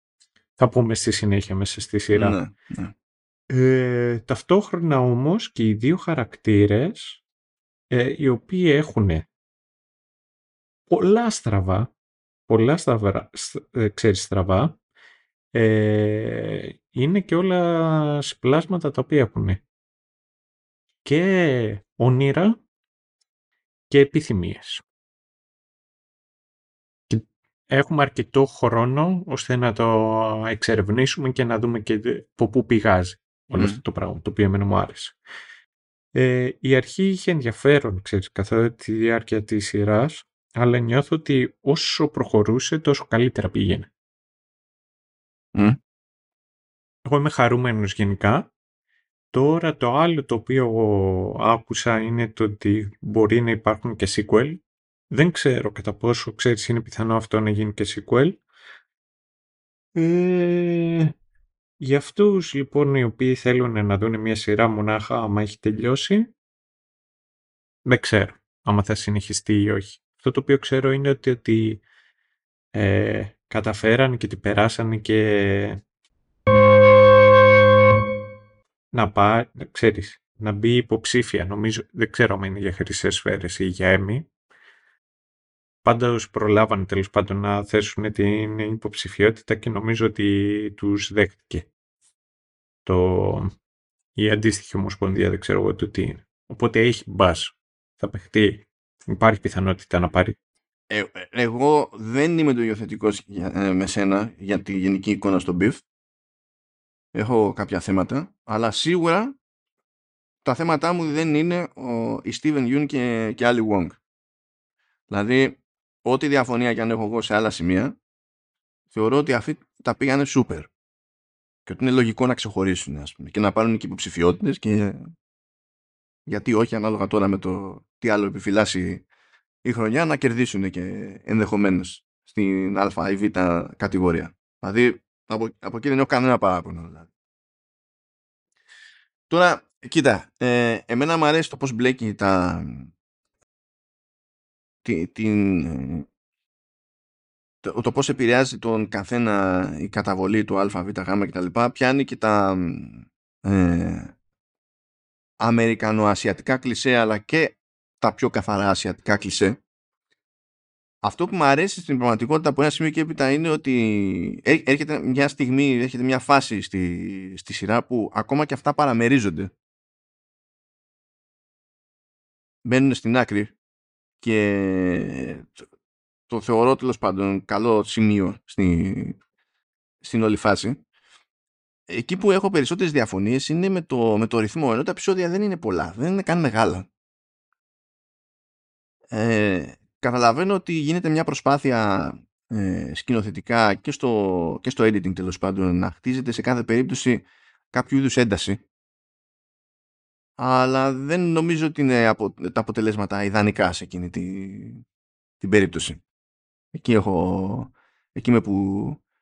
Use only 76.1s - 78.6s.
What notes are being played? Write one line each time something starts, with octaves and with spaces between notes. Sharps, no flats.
G#2 C5 C#6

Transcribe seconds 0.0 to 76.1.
θα πούμε στη συνέχεια μέσα στη σειρά. Ναι, ναι. Ε, ταυτόχρονα όμως και οι δύο χαρακτήρες ε, οι οποίοι έχουν πολλά στραβά, πολλά στραβά, ε, ξέρεις στραβά, ε, είναι και όλα σπλάσματα τα οποία έχουν και όνειρα και επιθυμίες. Και έχουμε αρκετό χρόνο ώστε να το εξερευνήσουμε και να δούμε και από πού πηγάζει όλο αυτό το πράγμα, το οποίο εμένα μου άρεσε. Ε, η αρχή είχε ενδιαφέρον, ξέρεις, καθ' τη διάρκεια της σειράς, αλλά νιώθω ότι όσο προχωρούσε τόσο καλύτερα πήγαινε. Εγώ είμαι χαρούμενος γενικά. Τώρα το άλλο το οποίο άκουσα είναι το ότι μπορεί να υπάρχουν και sequel. Δεν ξέρω κατά πόσο ξέρεις είναι πιθανό αυτό να γίνει και sequel. Ε, για αυτούς λοιπόν οι οποίοι θέλουν να δουν μια σειρά μονάχα άμα έχει τελειώσει δεν ξέρω άμα θα συνεχιστεί ή όχι. Αυτό το οποίο ξέρω είναι ότι, ότι ε, καταφέραν και την περάσαν και